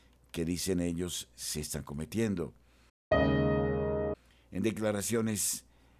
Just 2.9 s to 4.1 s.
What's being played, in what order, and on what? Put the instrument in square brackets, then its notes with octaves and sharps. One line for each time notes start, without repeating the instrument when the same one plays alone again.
[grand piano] D#2 C#3 G#3 D#5